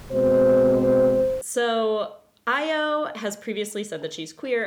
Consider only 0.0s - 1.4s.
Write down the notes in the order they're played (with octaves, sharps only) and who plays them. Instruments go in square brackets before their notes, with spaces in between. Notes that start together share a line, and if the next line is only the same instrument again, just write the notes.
[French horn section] B2 G#3 C4 C5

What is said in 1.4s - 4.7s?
So, Ayo has previously said that she's queer.